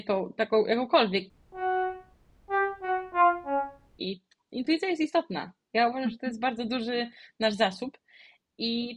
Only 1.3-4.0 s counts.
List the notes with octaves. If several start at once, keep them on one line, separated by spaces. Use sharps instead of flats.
F#4
G4
F#4
F4
C#4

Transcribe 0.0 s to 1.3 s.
tą, taką jakąkolwiek